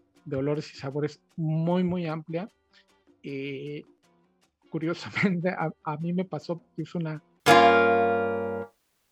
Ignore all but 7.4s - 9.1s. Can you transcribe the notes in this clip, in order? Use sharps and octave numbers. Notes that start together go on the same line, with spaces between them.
G2 A#3 C#4 F4